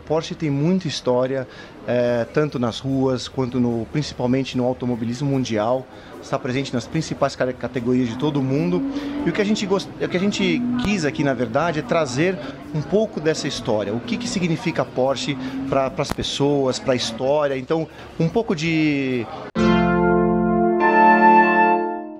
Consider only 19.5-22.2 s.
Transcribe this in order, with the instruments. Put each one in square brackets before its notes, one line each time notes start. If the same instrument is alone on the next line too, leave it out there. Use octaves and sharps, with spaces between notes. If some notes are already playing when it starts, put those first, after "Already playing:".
[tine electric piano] C2 F3 C5 [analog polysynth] A3 F4
[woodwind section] F#3 A5 [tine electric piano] D#4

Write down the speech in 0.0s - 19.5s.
Porsche tem muita história, é, tanto nas ruas quanto no, principalmente no automobilismo mundial. Está presente nas principais ca- categorias de todo o mundo. E o que a gente gost... o que a gente quis aqui, na verdade, é trazer um pouco dessa história. O que, que significa Porsche para as pessoas, para a história. Então, um pouco de